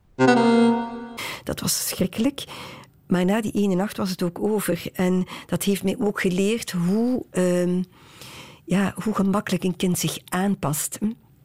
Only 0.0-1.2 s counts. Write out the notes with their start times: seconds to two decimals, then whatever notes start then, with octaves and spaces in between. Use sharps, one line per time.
0.19 C3
0.28 B3
0.36 A#3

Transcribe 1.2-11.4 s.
Dat was schrikkelijk. Maar na die ene nacht was het ook over. En dat heeft mij ook geleerd hoe, uh, ja, hoe gemakkelijk een kind zich aanpast.